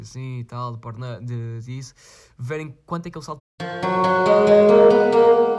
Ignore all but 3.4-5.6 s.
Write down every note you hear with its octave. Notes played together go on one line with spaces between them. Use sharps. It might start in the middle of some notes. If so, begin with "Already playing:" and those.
F3
F#3
F#3
G#3
G#3
A#3
B3
A#3